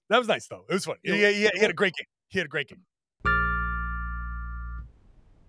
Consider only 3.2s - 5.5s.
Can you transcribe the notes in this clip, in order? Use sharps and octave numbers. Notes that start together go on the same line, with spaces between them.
A#1 D6 F6 A6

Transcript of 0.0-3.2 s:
That was nice though. It was fun. Yeah, He, he, he had a great game. He had a great game.